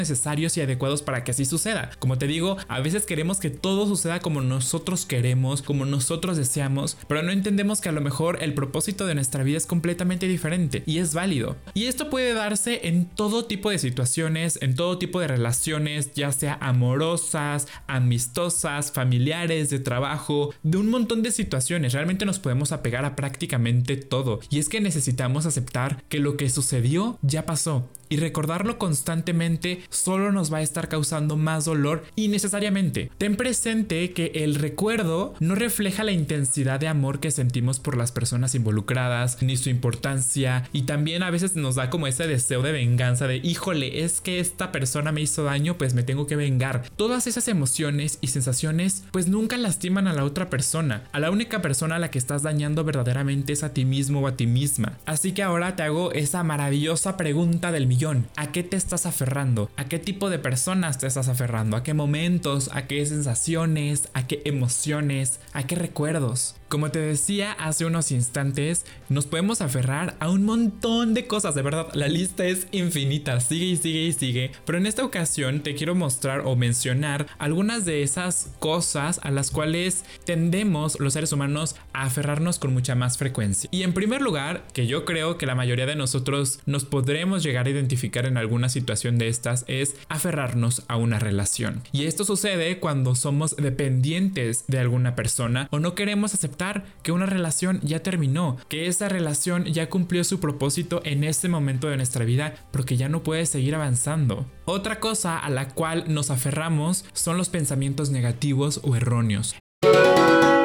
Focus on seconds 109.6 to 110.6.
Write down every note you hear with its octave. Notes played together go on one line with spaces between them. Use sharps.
F#3 A4
F#3 B4
C#4
E4 B4
E4
C#4